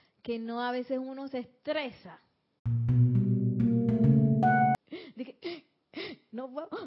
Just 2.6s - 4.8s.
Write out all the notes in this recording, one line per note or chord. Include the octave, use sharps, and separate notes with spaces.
A#2
B2
G3
A#3
A3
C#3
F#5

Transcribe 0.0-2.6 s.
que no a veces uno se estresa.